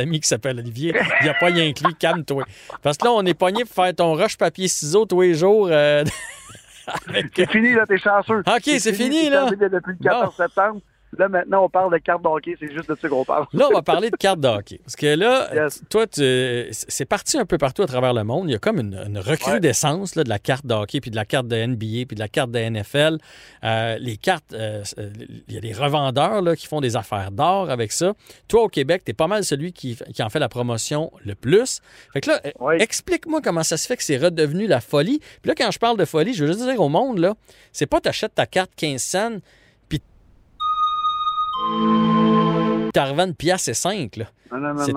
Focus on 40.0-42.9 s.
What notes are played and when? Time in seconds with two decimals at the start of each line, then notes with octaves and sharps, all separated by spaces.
40.60 D#6
41.53 E3 A3 C6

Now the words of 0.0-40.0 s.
amis qui s'appellent Olivier. Il n'y a pas rien que lui, calme-toi. Parce que là, on est pogné pour faire ton rush papier-ciseaux tous les jours. Euh, c'est fini, là, t'es chanceux. OK, c'est fini, là. Depuis le 14 septembre. Là, maintenant, on parle de cartes de hockey. C'est juste de ça qu'on parle. Là, on va parler de cartes de hockey. Parce que là, toi, c'est parti un peu partout à travers le monde. Il y a comme une, recrudescence de la carte de hockey, puis de la carte de NBA, puis de la carte de NFL. Euh, les cartes, euh, il y a des revendeurs là, qui font des affaires d'or avec ça. Toi, au Québec, tu es pas mal celui qui, en fait la promotion le plus. Fait que là, explique-moi comment ça se fait que c'est redevenu la folie. Puis là, quand je parle de folie, je veux juste dire au monde, là, c'est pas tu achètes ta carte 15 cents puis